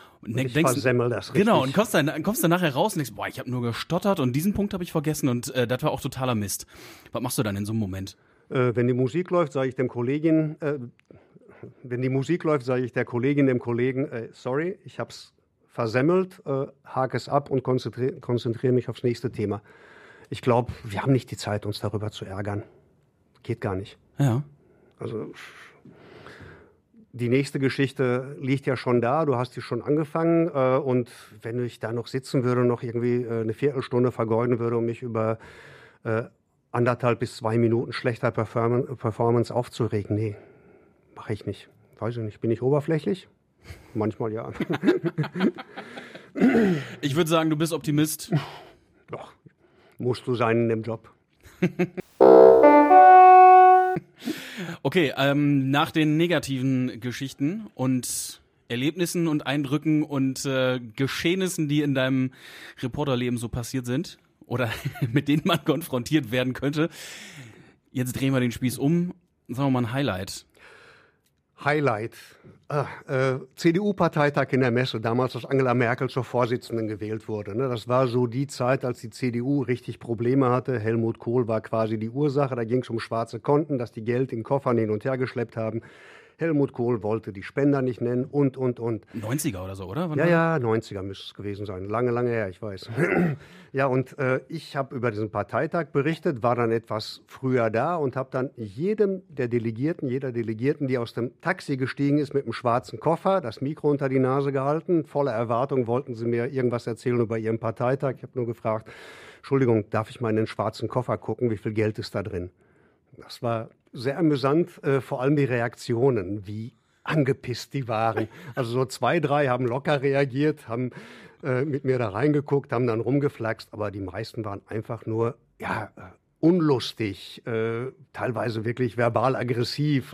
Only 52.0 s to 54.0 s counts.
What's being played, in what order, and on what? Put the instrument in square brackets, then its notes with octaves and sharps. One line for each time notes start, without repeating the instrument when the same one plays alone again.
[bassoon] C2
D4
F#4